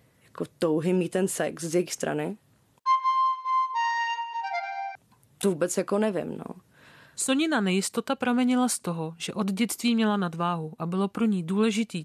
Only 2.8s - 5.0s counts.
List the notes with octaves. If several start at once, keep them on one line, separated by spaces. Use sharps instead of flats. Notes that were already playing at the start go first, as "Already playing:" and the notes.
C6
C6
C6
A#5
A#5
G5
F5
G5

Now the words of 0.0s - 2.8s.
jako touhy mít ten sex z jejich strany.